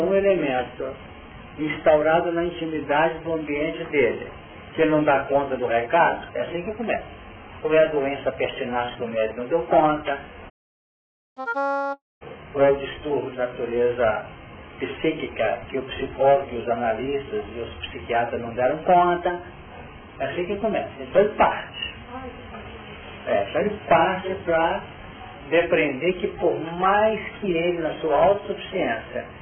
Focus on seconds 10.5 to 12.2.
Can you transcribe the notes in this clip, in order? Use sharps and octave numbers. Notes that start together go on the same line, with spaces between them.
C4
A#4
C#4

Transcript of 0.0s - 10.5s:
um elemento instaurado na intimidade do ambiente dele, que ele não dá conta do recado, é assim que começa. Ou é a doença pertinaz que o médico não deu conta,